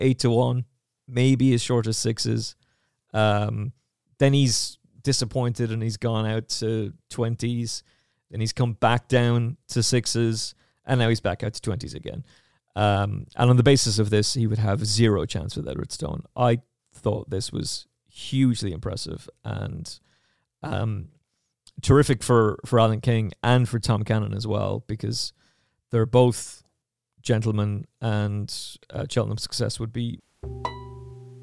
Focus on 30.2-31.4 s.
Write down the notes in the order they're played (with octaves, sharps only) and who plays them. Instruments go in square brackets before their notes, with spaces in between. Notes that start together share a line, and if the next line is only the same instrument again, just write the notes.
[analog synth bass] D2 [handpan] B2 G4
[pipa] B5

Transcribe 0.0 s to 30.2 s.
eight to one, maybe as short as sixes. Um, then he's disappointed and he's gone out to twenties. Then he's come back down to sixes, and now he's back out to twenties again. Um, and on the basis of this, he would have zero chance with Edwardstone. I thought this was hugely impressive and um, terrific for, for Alan King and for Tom Cannon as well, because they're both gentlemen and uh, Cheltenham success would be